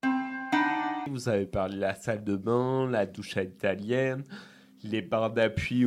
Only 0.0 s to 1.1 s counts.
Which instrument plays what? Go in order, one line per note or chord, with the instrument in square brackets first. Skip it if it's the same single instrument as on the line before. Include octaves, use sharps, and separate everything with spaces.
[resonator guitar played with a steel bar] C4
D4 D#4 F#5